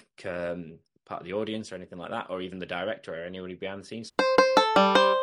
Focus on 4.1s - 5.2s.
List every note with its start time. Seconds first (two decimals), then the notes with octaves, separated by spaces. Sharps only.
4.19 C5
4.38 C5
4.57 A4
4.76 G3
4.95 C5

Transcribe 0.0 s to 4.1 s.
um, part of the audience or anything like that, or even the director or anybody behind the scenes.